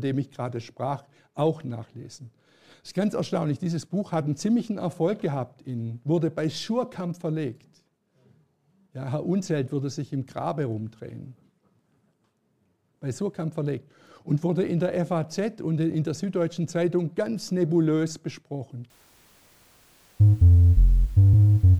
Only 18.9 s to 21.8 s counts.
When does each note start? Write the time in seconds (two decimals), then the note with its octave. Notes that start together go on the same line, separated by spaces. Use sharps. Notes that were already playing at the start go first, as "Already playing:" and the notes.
20.20 G#2
20.41 F2
20.76 F1
21.16 G2
21.33 G#2
21.63 F#2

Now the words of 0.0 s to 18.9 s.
dem ich gerade sprach, auch nachlesen. Das ist ganz erstaunlich. Dieses Buch hat einen ziemlichen Erfolg gehabt, in, wurde bei Schurkamp verlegt. Ja, Herr Unzelt würde sich im Grabe rumdrehen. Bei Surkamp verlegt. Und wurde in der FAZ und in der Süddeutschen Zeitung ganz nebulös besprochen.